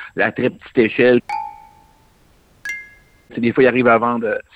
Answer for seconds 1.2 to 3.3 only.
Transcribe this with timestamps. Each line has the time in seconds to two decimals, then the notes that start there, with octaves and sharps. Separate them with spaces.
1.29 G#5 A5
2.65 G#6 C7